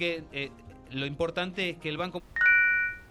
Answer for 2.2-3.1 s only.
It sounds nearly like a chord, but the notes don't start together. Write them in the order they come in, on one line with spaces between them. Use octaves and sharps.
A#6 F#6 D7